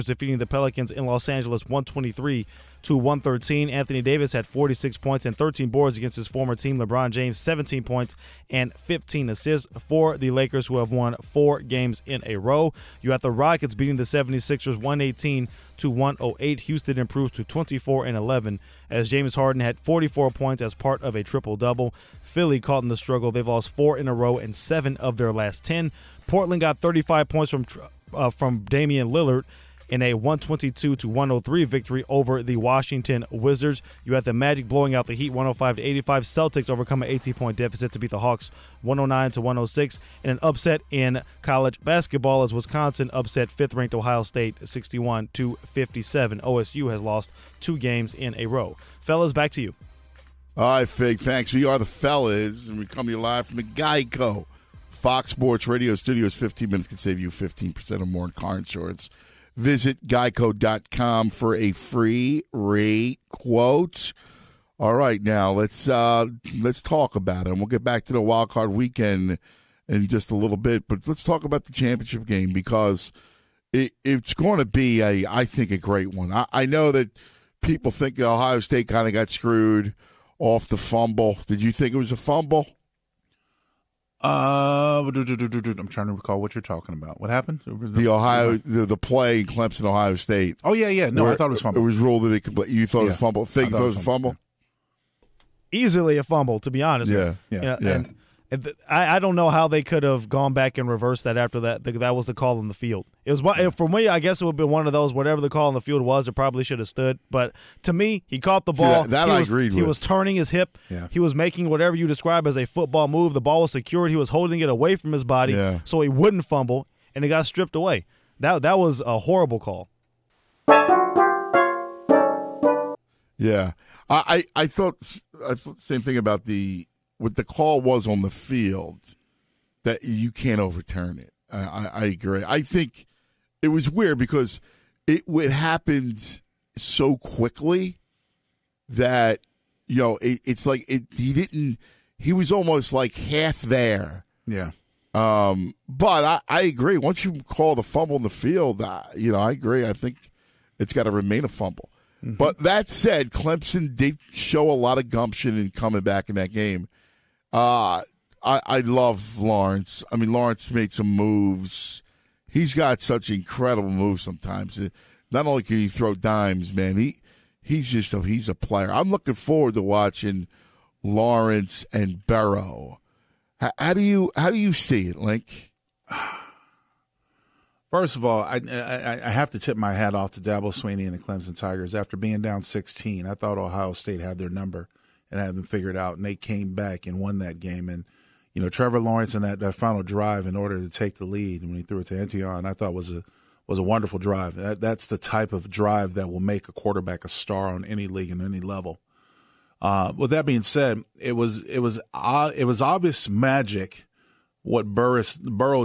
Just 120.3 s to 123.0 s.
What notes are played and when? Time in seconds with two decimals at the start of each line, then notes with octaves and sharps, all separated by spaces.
120.68 D4 A4 C#5 E5 G#5 A5
120.88 F4 F#4
121.16 F4 G4
121.54 F4 C#5 F5
122.09 C#4 D#4 A4 D5
122.63 D4 B4